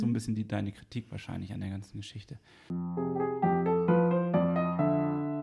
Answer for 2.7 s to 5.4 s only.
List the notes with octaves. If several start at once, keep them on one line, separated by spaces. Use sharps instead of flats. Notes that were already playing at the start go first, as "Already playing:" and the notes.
Already playing: F2
C3 G#4
G4
G#4
F2 G4
A4
F3 B4
C5
F2 D5
D#5
D3 E5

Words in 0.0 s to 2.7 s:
so ein mhm. bisschen die, deine Kritik wahrscheinlich an der ganzen Geschichte.